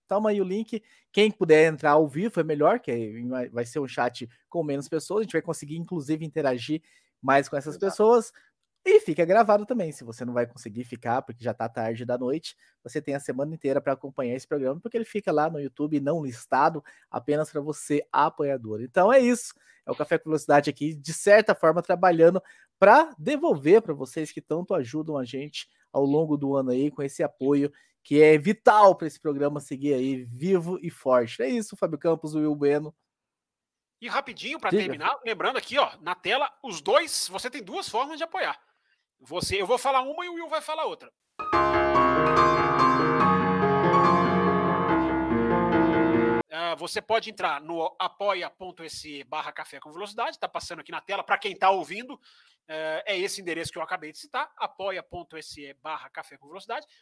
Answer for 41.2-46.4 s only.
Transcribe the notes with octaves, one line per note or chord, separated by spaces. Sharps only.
D#6
C#2 C6 D6
C#2
C3 B5 C#6
D#3
D#6
C#2 C6 D6
C#2
C3 C6 D6
D#3
F#2 C#6 D#6
F#2
C#3
F3
C#6
F#2 C6 D6
F#2
C#3
F3
C2
C2
A#2
F3
C2
C2
A#2